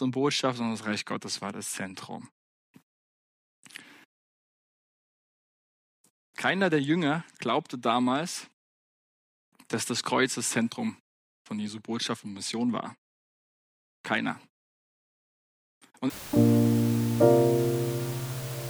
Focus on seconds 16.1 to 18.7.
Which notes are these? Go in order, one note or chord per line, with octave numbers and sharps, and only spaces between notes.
A#2 A#3 D4
C3 A#3 F4 A#4 D5